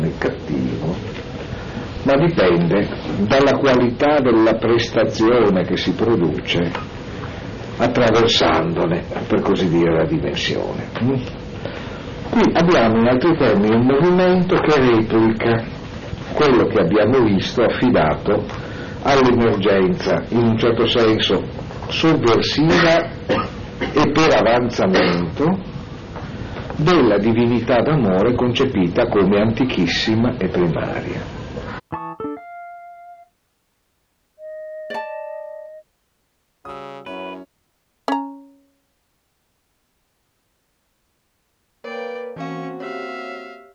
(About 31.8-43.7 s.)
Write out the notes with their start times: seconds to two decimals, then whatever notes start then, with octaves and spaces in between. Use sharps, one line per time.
31.92 E3 A5 C#6 D#6
32.20 D4 A4
32.37 F5
34.37 D#5
34.90 D5 A5
36.65 C#3 G3 F#4 D#6 E6
37.06 F#2 F#3 C#4 E4 B4
38.08 C#4 A#5
41.84 A#3 A#4 B4 C#5 D5 G5
42.36 E3 A#3 C4 C#4 F#4 F5 C#6
42.80 G4 C#5 E5 F5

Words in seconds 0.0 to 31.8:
né cattivo, ma dipende dalla qualità della prestazione che si produce attraversandone, per così dire, la dimensione. Qui abbiamo in altri termini un movimento che replica quello che abbiamo visto affidato all'emergenza, in un certo senso sovversiva e per avanzamento della divinità d'amore concepita come antichissima e primaria.